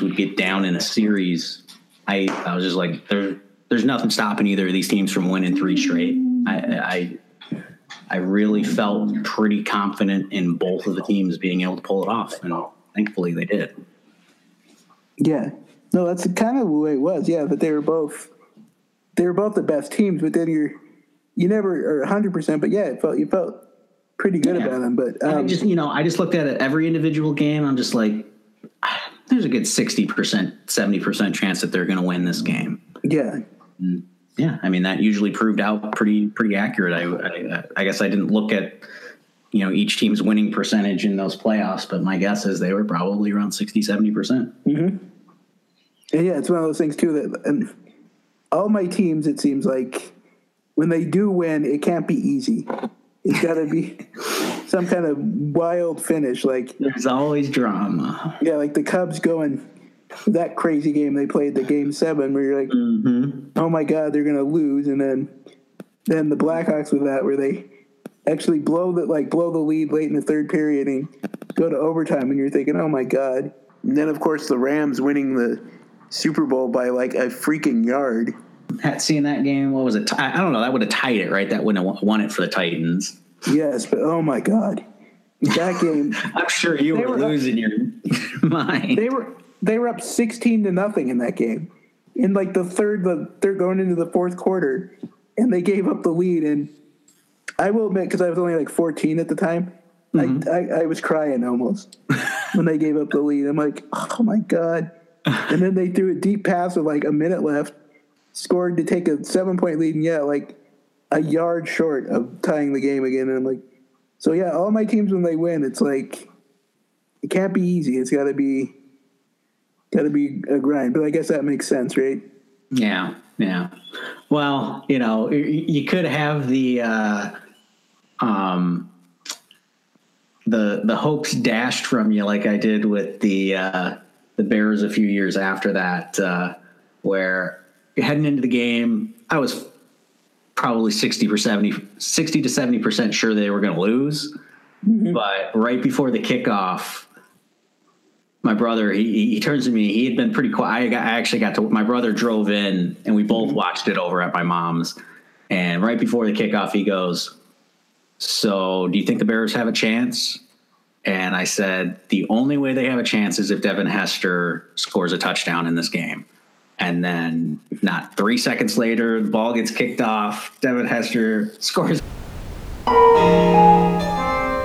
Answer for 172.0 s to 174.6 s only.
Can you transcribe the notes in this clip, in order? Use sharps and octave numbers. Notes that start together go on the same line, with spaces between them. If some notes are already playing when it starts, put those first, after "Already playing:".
A#4 B5
G#2 D#3 F3 G#4
G#5
D5
C4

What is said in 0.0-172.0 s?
would get down in a series, I, I was just like, there, there's nothing stopping either of these teams from winning three straight. I, I, I really felt pretty confident in both of the teams being able to pull it off, and thankfully they did. Yeah, no, that's kind of the way it was. Yeah, but they were both they were both the best teams, but then you're you never are 100, percent but yeah, it felt you felt pretty good yeah. about them. But um, I just you know I just looked at it every individual game. I'm just like, there's a good 60 percent, 70 percent chance that they're going to win this game. Yeah. And yeah, I mean that usually proved out pretty pretty accurate. I, I, I guess I didn't look at you know each team's winning percentage in those playoffs, but my guess is they were probably around 60 70 percent. Mm-hmm. yeah, it's one of those things too that and all my teams, it seems like when they do win, it can't be easy. It's got to be some kind of wild finish. Like there's always drama. Yeah, like the Cubs going that crazy game they played, the game seven, where you're like, mm-hmm. oh my god, they're gonna lose, and then then the Blackhawks with that, where they actually blow the like blow the lead late in the third period and go to overtime, and you're thinking, oh my god. And then of course the Rams winning the Super Bowl by like a freaking yard. seeing that game. What was it? I don't know. That would have tied it, right? That wouldn't have won it for the Titans. Yes, but oh my god, that game. I'm sure you were, were, losing up, your mind. They were they were up sixteen to nothing in that game, in like the third the they're going into the fourth quarter, and they gave up the lead. And I will admit, because I was only like 14 at the time, mm-hmm. I, I, I was crying almost when they gave up the lead. I'm like, oh my god. and then they threw a deep pass with like a minute left, scored to take a seven point lead, and yeah, like a yard short of tying the game again. And I'm like, so yeah, all my teams when they win, it's like it can't be easy. It's got to be got to be a grind. But I guess that makes sense, right? Yeah, yeah. Well, you know, you could have the uh, um, the the hopes dashed from you, like I did with the uh, the Bears a few years after that, uh, where heading into the game, I was probably 60 or 70 60 to 70 percent sure they were going to lose mm-hmm. but right before the kickoff my brother he, he turns to me he had been pretty quiet I, got, I actually got to my brother drove in and we both mm-hmm. watched it over at my mom's and right before the kickoff he goes so do you think the bears have a chance and i said the only way they have a chance is if devin hester scores a touchdown in this game and then, not three seconds later, the ball gets kicked off. Devin Hester scores